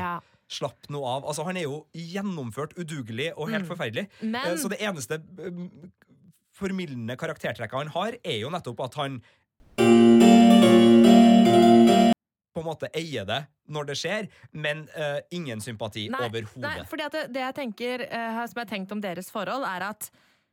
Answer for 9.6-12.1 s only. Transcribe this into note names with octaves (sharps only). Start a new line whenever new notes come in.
A#2 G4
G3 A#3 A4
D5
A#2 C#5
G3 A#3 E5
A#2 F5
E5
F5
G3 A#3 E5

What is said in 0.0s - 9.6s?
Ja. Slapp nå av. Altså, han er jo gjennomført udugelig og helt forferdelig. Mm. Men- Eh, Så det eneste formildende karaktertrekket han har, er jo nettopp at han